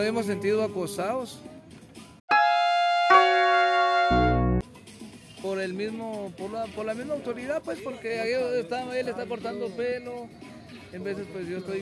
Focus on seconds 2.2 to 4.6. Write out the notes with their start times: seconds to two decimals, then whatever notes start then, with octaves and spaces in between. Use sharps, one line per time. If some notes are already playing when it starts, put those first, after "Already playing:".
2.31 F5 G#5 E6
3.10 F#4 C#5
4.10 B1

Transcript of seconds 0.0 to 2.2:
hemos sentido acosados